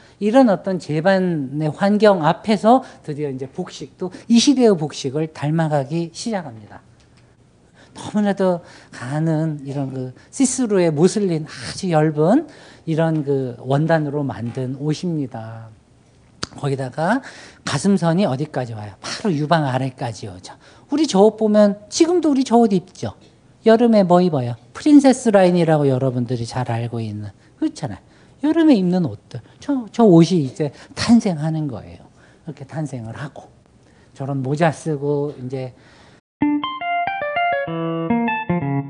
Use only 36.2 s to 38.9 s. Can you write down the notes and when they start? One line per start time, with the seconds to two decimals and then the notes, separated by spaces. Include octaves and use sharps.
36.42 D4
36.64 C6
36.81 F5
37.07 G5
37.22 D5
37.36 F5
37.53 C#5
37.67 E3
38.10 A#3
38.28 A5
38.50 F3
38.62 C#3